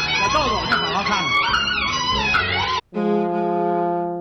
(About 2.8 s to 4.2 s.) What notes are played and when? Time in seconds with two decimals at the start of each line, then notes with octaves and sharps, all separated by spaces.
2.94 F3 G#3
3.32 G#3